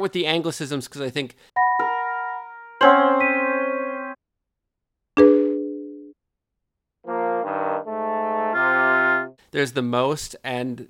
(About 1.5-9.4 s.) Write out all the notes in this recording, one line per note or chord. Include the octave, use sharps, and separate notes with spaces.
F#5 B5 A#6
A#4
C4 C#4 C5 F#5 G#6 F#7
B6 D#7
D4 G#4 B4
F3 A#3
G2 D#3
G#2 A3
C3 F4